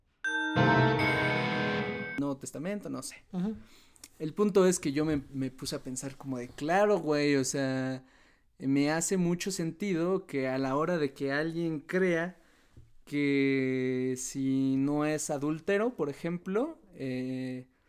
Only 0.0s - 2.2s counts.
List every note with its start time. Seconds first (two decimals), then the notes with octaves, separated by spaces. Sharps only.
0.24 D#4 A#4 A5 G6
0.56 C2 A3 A#3 C4
0.99 G#3 B3 C#7